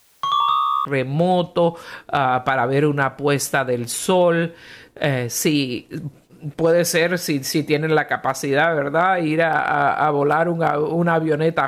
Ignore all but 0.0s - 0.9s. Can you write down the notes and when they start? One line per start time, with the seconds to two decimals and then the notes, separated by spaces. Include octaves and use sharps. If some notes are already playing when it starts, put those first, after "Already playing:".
0.23 C#6
0.32 D6
0.40 A#5
0.48 D#6